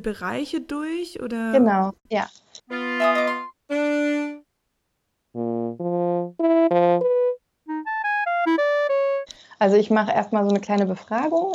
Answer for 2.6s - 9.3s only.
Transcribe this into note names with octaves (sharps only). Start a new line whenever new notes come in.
B3 F4
E5 G#5 D#6
D#5 D6
C6
D4
A#2
F3
E4
F3
B4
D#4
A5
G#5
F5
E4
D5
C#5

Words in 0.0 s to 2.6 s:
Bereiche durch oder? Genau, ja.